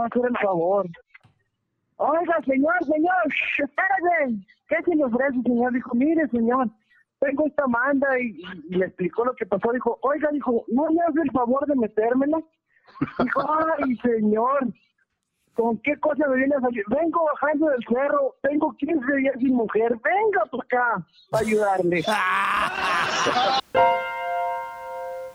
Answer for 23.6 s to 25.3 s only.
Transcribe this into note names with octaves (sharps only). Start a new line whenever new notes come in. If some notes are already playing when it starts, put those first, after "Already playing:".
C5 F5 A#5